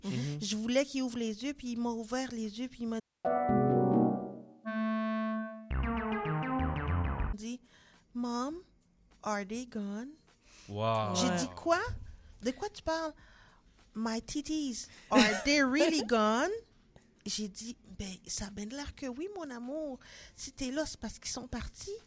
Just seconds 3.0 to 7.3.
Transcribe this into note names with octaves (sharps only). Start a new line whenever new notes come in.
B3 B4 D5 E5 F#5
C3 G#3 B3 D#4 F#4
G3 G#3 C#4 F#4 G4 A#4
A#3 D#4 A#4
A3
C2
A#3
A3
G#4
D#3
C4
D#2
D3
F2
C#2
F#1